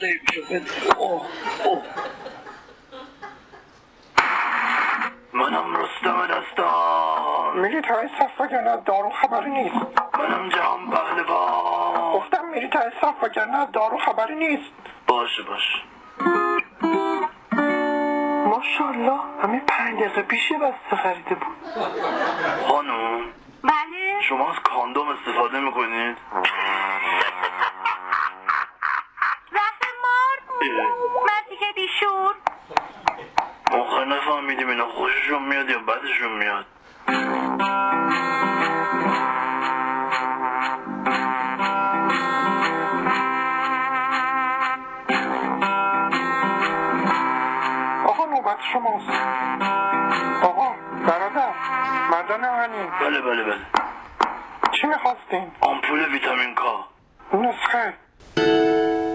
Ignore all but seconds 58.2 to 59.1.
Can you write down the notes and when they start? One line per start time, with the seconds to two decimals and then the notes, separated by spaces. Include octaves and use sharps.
58.37 E4 A4 F#5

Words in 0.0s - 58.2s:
قیب شده اوه اوه. منم رستم دستان میری تای صف وگرنه دارو خبری نیست. منم جهان پهلوان گفتم میری تای صف وگرنه از دارو خبری نیست. باشه باشه. ماشاءالله همه پنج دقیقه پیش یه بسته خریده بود. خانم. بله؟ شما از کاندوم استفاده می‌کنید؟ رهنمار مردی که بیشور. آخر نفهمیدیم اینا خوششون میاد یا بدشون میاد. آقا نوبت شماست. آقا برادر مردان آهنین بله بله بله. چی می‌خواستین؟ آمپول ویتامین کا. نسخه.